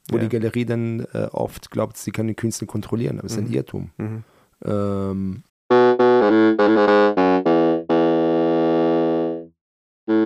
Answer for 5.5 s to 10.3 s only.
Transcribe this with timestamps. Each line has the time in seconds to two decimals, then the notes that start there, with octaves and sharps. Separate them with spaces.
5.70 B2
5.99 B2
6.21 G#2
6.30 A2
6.59 G#2
6.67 A2
6.76 G#2
6.87 G#2
7.17 F#2
7.45 E2
7.90 E2
10.08 A2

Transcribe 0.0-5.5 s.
wo yeah. die Galerie dann äh, oft glaubt, sie kann den Künstler kontrollieren. Aber es ist mhm. ein Irrtum. Mhm. Ähm,